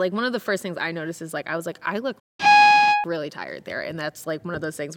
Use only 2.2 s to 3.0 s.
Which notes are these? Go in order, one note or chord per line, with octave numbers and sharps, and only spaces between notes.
G#5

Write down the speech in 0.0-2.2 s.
Like one of the first things I noticed is like I was like I look